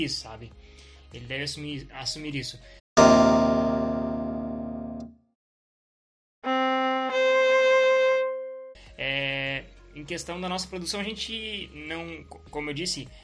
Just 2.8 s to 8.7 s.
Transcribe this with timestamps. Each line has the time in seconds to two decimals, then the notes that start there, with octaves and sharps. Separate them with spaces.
2.97 A#1 D#2 C3 A#4
6.45 C4
7.12 C5